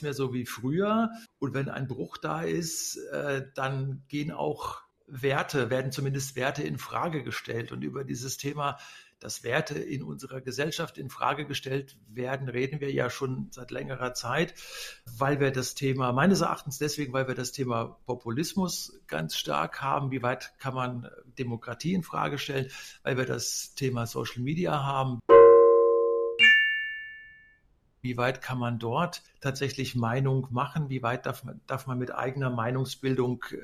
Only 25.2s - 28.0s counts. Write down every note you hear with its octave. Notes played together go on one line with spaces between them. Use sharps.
F4 G4 A#4 C#5 C6
A6 C#7 D7 F7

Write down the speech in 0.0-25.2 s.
mehr so wie früher. Und wenn ein Bruch da ist, äh, dann gehen auch Werte, werden zumindest Werte in Frage gestellt. Und über dieses Thema dass Werte in unserer Gesellschaft in Frage gestellt werden, reden wir ja schon seit längerer Zeit, weil wir das Thema, meines Erachtens deswegen, weil wir das Thema Populismus ganz stark haben. Wie weit kann man Demokratie in Frage stellen? Weil wir das Thema Social Media haben.